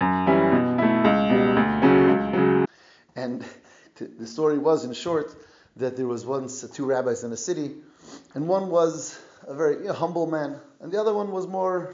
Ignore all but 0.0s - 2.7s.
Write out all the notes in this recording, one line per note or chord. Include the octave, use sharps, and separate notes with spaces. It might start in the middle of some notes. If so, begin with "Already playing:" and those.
F#2
E3 G3 C#4 E4
B2
A3 E4
C#2
B2 G3
D2
C#3 F#3 A3 C#4
C#2
C#3 F#3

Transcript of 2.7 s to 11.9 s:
And the story was, in short, that there was once two rabbis in a city, and one was a very you know, humble man, and the other one was more